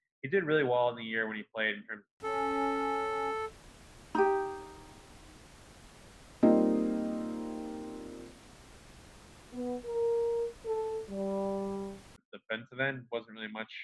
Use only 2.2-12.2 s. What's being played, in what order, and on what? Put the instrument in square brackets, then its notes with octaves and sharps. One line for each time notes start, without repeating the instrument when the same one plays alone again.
[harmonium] C#4 [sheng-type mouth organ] A4
[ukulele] D#4 G4
[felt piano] G3 A#3 C4 D#4 F4 D#5
[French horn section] B3
A#4
A4
G3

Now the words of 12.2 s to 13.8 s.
of defensive end. Wasn't really much.